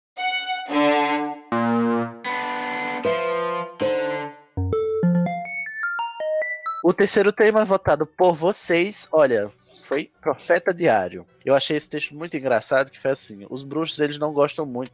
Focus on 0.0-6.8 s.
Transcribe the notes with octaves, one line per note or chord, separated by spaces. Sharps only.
F#5
D3
A#2
B3 D4
F3 B4 E5
D3 D#4 C5
F#2
A4
F3
F3
F5
C#7
A6
F6
A#5
D#5
B6
E6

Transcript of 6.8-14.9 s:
O terceiro tema votado por vocês, olha, foi Profeta Diário. Eu achei esse texto muito engraçado, que foi assim, os bruxos eles não gostam muito